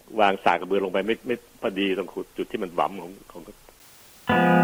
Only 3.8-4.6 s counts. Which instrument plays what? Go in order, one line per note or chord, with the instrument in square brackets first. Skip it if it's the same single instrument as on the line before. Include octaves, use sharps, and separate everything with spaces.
[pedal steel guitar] F3 G#3 B3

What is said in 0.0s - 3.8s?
วางสากกระเบือลงไปไม่ไม่พอดีตรงจุดที่มันหวำของของ